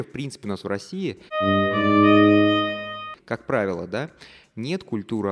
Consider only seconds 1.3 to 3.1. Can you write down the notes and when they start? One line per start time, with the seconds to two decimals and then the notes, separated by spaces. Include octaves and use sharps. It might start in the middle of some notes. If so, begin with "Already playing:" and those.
Already playing: D#5
1.41 G2
1.72 G#2 D5
2.04 D#5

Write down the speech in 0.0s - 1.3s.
в принципе, у нас в России,